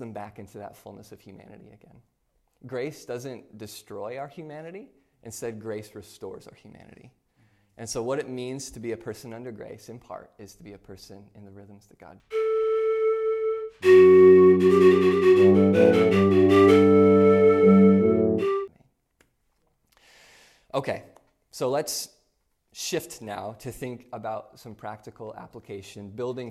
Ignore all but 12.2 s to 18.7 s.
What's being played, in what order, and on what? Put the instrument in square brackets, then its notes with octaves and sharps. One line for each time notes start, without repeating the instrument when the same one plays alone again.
[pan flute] A4
[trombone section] F#2 [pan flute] F#4
[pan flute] F#4
G4
F#4
G4
F#4
G4
F#4
[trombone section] G2 [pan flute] F#4
[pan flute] A4
[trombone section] F#2 A2 [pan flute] B4
[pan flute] A4
[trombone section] G2 [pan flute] G4
[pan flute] F#4
G4
A4
[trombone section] G2
F#2 A2
[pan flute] G4